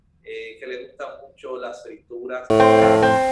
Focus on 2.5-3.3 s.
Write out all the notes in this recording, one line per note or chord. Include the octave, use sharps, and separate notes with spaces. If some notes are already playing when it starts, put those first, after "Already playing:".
Already playing: A2
C4
F2
C4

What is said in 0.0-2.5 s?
eh, que le gustan mucho las frituras,